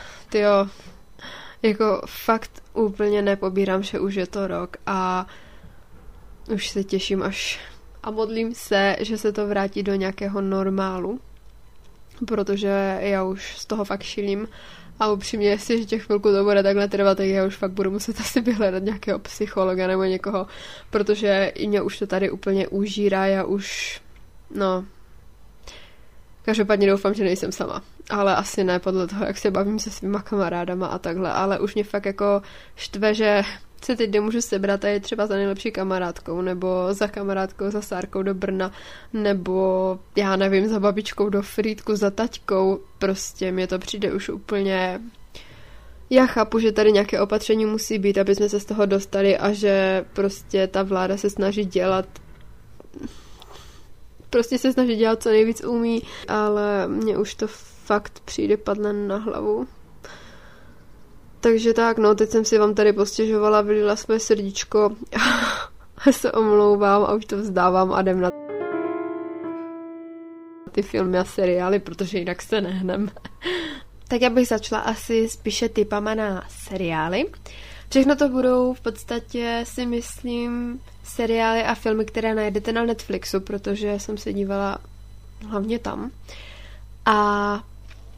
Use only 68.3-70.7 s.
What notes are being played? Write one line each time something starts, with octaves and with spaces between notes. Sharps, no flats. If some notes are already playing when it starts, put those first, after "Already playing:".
Already playing: D4
G#4
F4
E4
F4
E4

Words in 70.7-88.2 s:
ty filmy a seriály, protože jinak se nehnem. tak já bych začala asi spíše typama na seriály. Všechno to budou v podstatě, si myslím, seriály a filmy, které najdete na Netflixu, protože jsem se dívala hlavně tam. A